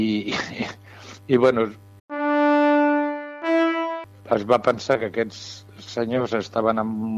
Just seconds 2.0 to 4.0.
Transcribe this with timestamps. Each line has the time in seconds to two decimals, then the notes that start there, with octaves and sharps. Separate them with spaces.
2.11 D4
3.43 E4